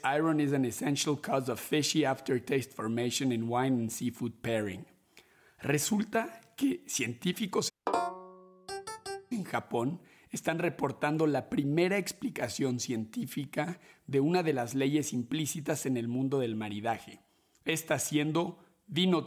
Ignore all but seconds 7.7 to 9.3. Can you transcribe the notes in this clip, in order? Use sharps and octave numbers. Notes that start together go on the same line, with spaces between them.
G3
F#3 F4
G4
A4
G4